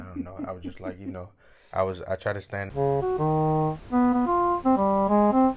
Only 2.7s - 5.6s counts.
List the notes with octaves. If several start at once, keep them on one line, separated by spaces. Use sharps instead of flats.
C#3
F#4
D#3
B3
B3
F4
C4
G3
G#3
C4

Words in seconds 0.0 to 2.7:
don't know. I was just like you know, I was I tried to stand